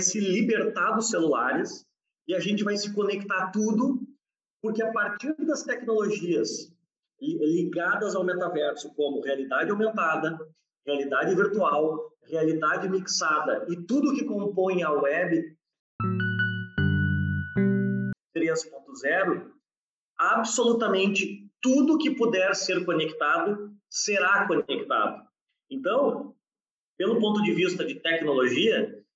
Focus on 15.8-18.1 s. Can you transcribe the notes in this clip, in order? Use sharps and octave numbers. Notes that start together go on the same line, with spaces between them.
A2 F#3 E6
F#6
F#6
F#2 D3 G3 F#6
B2 G3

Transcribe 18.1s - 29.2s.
3.0, absolutamente tudo que puder ser conectado será conectado. Então, pelo ponto de vista de tecnologia,